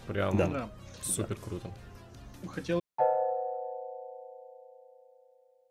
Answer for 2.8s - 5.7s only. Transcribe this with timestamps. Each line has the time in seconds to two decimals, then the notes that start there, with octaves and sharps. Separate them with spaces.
2.98 B4 C5 D#5 F#5 A5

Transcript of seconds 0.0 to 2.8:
прям Да. Да. супер круто. Хотел